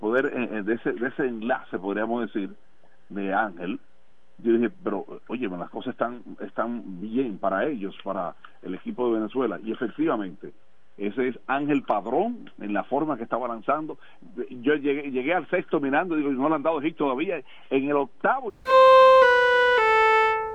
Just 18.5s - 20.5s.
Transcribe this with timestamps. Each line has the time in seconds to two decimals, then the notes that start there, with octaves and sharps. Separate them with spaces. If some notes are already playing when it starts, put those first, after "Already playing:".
18.67 C5
19.22 B4
19.77 A4